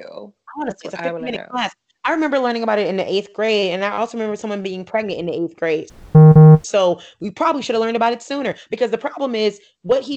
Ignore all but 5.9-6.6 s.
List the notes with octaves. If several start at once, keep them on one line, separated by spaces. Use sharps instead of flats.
D#3
D#3